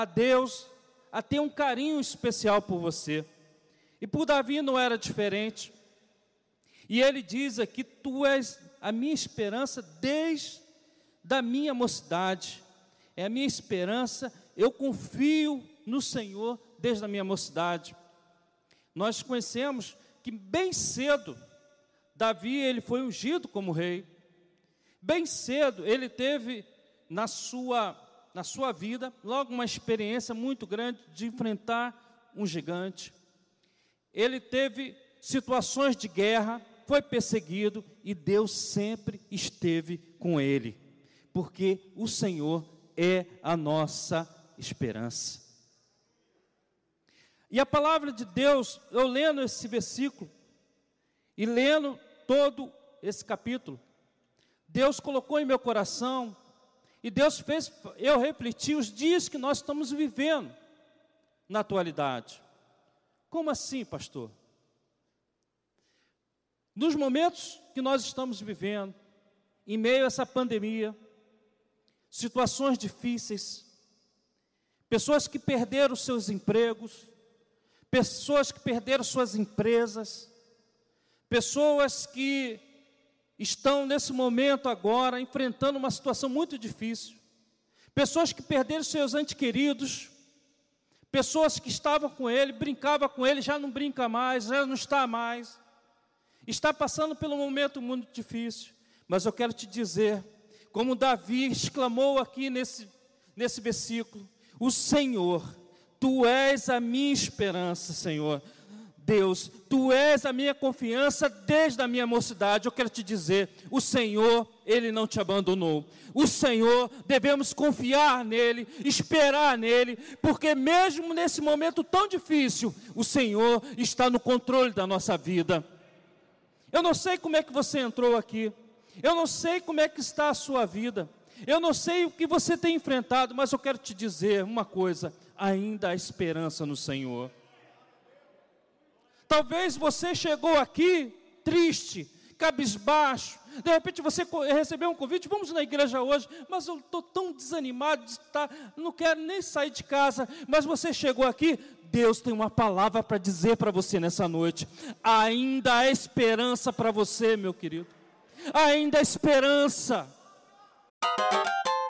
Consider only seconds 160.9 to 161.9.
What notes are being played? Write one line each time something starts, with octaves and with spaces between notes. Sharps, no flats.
B4 F5 A#5 D#6
G#4 C5 D#5 F#5
G4 A4 C#5 D#5
F5 G5
C5 A5